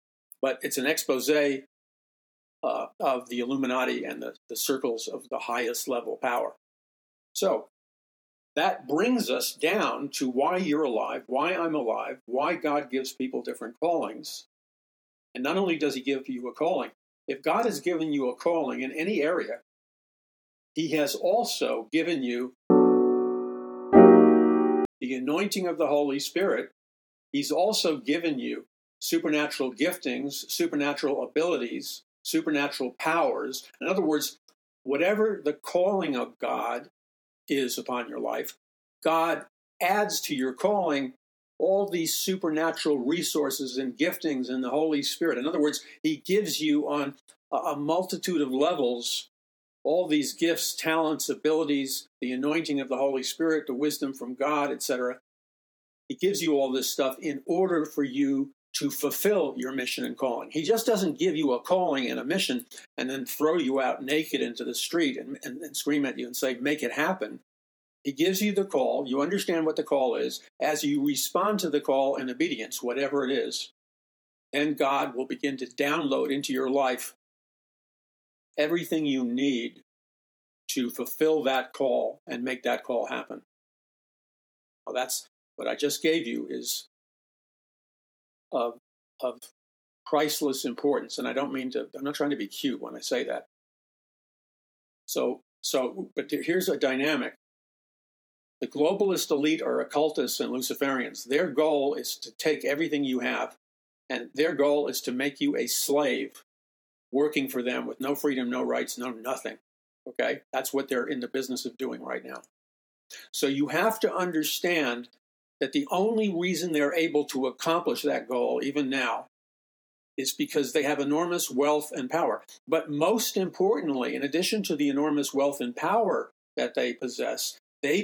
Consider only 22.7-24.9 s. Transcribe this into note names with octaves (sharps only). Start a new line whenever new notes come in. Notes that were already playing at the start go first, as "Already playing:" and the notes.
Already playing: F#3 B3 D4 F#4 A4
F#3 A#3 D#4 G4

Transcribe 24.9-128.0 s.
the anointing of the Holy Spirit. He's also given you supernatural giftings, supernatural abilities, supernatural powers. In other words, whatever the calling of God is upon your life, God adds to your calling all these supernatural resources and giftings in the Holy Spirit. In other words, He gives you on a multitude of levels all these gifts, talents, abilities, the anointing of the Holy Spirit, the wisdom from God, etc. He gives you all this stuff in order for you to fulfill your mission and calling. He just doesn't give you a calling and a mission and then throw you out naked into the street and, and, and, scream at you and say, make it happen. He gives you the call. You understand what the call is. As you respond to the call in obedience, whatever it is, then God will begin to download into your life everything you need to fulfill that call and make that call happen. Well, that's what I just gave you is of, of priceless importance. And I don't mean to, I'm not trying to be cute when I say that. So, so, but here's a dynamic. The globalist elite are occultists and Luciferians. Their goal is to take everything you have, and their goal is to make you a slave, working for them with no freedom, no rights, no nothing. Okay? That's what they're in the business of doing right now. So you have to understand that the only reason they're able to accomplish that goal, even now, is because they have enormous wealth and power. But most importantly, in addition to the enormous wealth and power that they possess, they